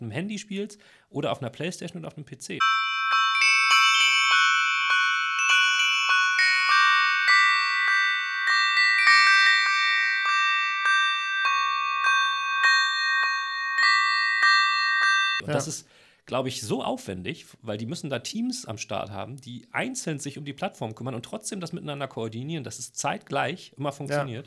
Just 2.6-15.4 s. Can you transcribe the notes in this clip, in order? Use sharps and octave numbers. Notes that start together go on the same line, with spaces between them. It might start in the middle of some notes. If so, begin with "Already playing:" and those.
Already playing: C#6 E6 G6 D7
C#6 E6 G6
D7
C#7 E7
C#6 E6 G6 D7 F#7
G7
D7 F#7
C#6 F#6
C#6 F#6
E7
C#6 F#6 D7 F#7
D7 F#7
C#6 F#6
A#6 C#7
D6 G6
D6 G6 B6
D6 G6
D6 G6 A#6
B6
D7
D6 G6 A#6 C#7
G6
A#6
D6 G6
D6 G6
D6 G6
C#6 G6
C#6 G6
C#6 G6 A#6
C#6 G6
A#6
D6 G6 B6
D6 G6 A#6
D6 G6